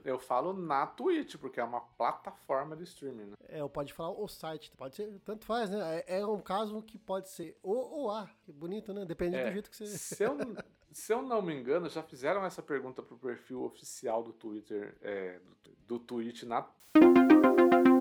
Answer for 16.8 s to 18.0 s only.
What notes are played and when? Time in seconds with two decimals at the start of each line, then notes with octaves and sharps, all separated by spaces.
16.95 D#4
17.01 C4 F4
17.16 C4 F4
17.30 D#4 G4
17.44 C4 F4
17.58 C4 F4
17.72 C4 F4
17.85 C4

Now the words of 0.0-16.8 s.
Eu falo na Twitch, porque é uma plataforma de streaming, né? É, ou pode falar o site, pode ser, tanto faz, né? É, é um caso que pode ser o ou A, que bonito, né? Depende é, do jeito que você. Se eu, se eu não me engano, já fizeram essa pergunta pro perfil oficial do Twitter, é, do, do Twitch na,